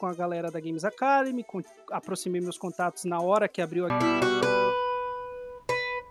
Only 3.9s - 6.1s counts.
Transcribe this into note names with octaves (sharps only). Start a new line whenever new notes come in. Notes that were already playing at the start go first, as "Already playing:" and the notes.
Already playing: B2 G3
E4
F#4
B4
B4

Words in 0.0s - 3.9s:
com a galera da Games Academy, con- aproximei meus contatos na hora que abriu a